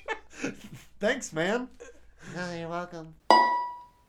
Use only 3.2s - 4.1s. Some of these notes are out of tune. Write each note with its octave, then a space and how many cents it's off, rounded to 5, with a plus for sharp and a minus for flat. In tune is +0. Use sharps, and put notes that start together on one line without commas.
B5 -25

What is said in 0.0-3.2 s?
Thanks, man. No, you're welcome.